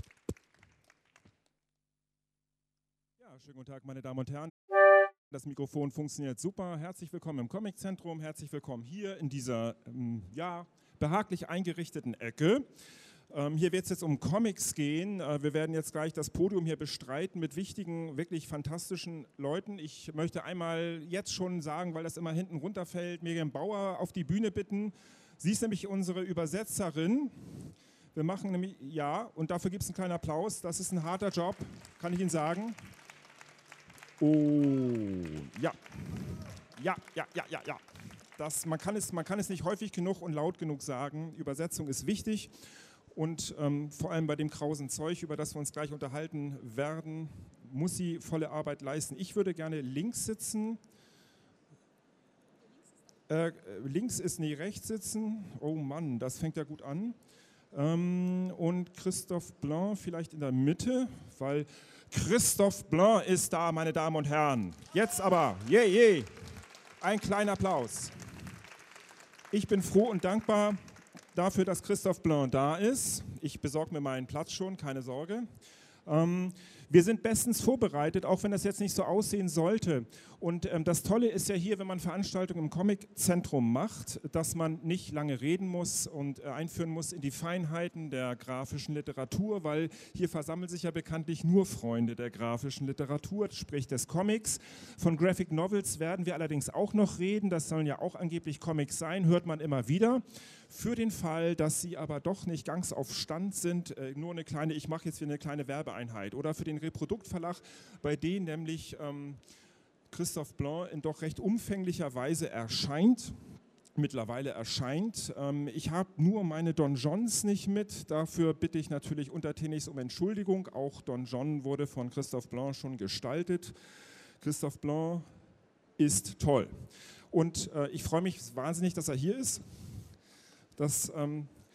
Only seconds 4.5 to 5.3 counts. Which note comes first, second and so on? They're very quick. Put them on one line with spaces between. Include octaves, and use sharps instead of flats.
G4 D5 G5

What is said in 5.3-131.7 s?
Das Mikrofon funktioniert super. Herzlich willkommen im Comiczentrum. Herzlich willkommen hier in dieser ähm, ja, behaglich eingerichteten Ecke. Ähm, hier wird es jetzt um Comics gehen. Äh, wir werden jetzt gleich das Podium hier bestreiten mit wichtigen, wirklich fantastischen Leuten. Ich möchte einmal jetzt schon sagen, weil das immer hinten runterfällt, Miriam Bauer auf die Bühne bitten. Sie ist nämlich unsere Übersetzerin. Wir machen nämlich, ja, und dafür gibt es einen kleinen Applaus. Das ist ein harter Job, kann ich Ihnen sagen. Oh, ja. Ja, ja, ja, ja, ja. Das, man, kann es, man kann es nicht häufig genug und laut genug sagen. Übersetzung ist wichtig. Und ähm, vor allem bei dem krausen Zeug, über das wir uns gleich unterhalten werden, muss sie volle Arbeit leisten. Ich würde gerne links sitzen. Äh, links ist nie rechts sitzen. Oh Mann, das fängt ja gut an. Ähm, und Christophe Blanc vielleicht in der Mitte, weil Christophe Blanc ist da, meine Damen und Herren. Jetzt aber, je, yeah, je, yeah. ein kleiner Applaus. Ich bin froh und dankbar dafür, dass Christophe Blanc da ist. Ich besorge mir meinen Platz schon, keine Sorge. Ähm, wir sind bestens vorbereitet, auch wenn das jetzt nicht so aussehen sollte. Und ähm, das Tolle ist ja hier, wenn man Veranstaltungen im Comiczentrum macht, dass man nicht lange reden muss und äh, einführen muss in die Feinheiten der grafischen Literatur, weil hier versammeln sich ja bekanntlich nur Freunde der grafischen Literatur, sprich des Comics. Von Graphic Novels werden wir allerdings auch noch reden. Das sollen ja auch angeblich Comics sein, hört man immer wieder. Für den Fall, dass sie aber doch nicht ganz auf Stand sind, äh, nur eine kleine, ich mache jetzt hier eine kleine Werbeeinheit. Oder für den Reproduktverlag, bei denen nämlich ähm, Christoph Blanc in doch recht umfänglicher Weise erscheint mittlerweile erscheint. Ähm, ich habe nur meine Don Johns nicht mit. Dafür bitte ich natürlich untertänigst um Entschuldigung. Auch Don John wurde von Christoph Blanc schon gestaltet. Christoph Blanc ist toll. Und äh, ich freue mich wahnsinnig, dass er hier ist. Das, ähm,